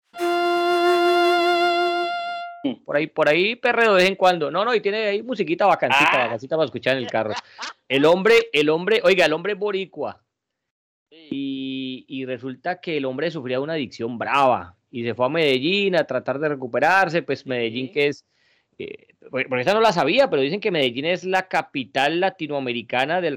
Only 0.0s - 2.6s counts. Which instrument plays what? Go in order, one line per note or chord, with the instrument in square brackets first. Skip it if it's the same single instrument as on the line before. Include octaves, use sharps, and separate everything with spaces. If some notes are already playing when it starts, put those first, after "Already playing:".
[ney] F4 [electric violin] F5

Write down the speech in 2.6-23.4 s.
por ahí, por ahí perreo de vez en cuando. No, no, y tiene ahí musiquita bacancita, Ah. bacancita para escuchar en el carro. El hombre, el hombre, oiga, el hombre es boricua. Y, y resulta que el hombre sufría una adicción brava y se fue a Medellín a tratar de recuperarse, pues Medellín Sí. que es, eh, porque esa no la sabía, pero dicen que Medellín es la capital latinoamericana del